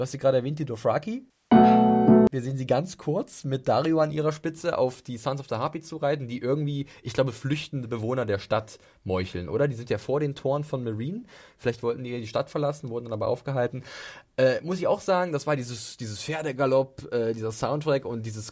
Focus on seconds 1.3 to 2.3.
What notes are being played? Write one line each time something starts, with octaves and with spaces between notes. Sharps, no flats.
B2 F#3 A3 F#5
B2 F#3 A3